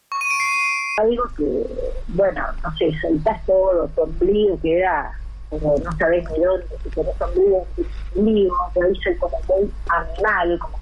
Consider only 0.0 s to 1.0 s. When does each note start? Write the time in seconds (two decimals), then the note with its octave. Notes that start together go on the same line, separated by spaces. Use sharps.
0.12 C#6
0.21 D#7
0.30 D7
0.40 C7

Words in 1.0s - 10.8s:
algo que, bueno, no sé, soltás todo, tu ombligo queda como no sabes ni dónde, si tenés ombligo, ombligo, te dice como muy animal, como